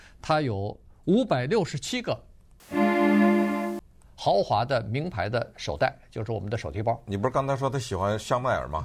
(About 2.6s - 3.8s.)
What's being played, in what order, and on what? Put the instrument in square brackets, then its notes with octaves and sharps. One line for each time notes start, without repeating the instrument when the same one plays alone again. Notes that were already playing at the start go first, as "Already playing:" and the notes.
[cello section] G#3 D4 F4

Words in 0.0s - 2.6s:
它有五百六十七个。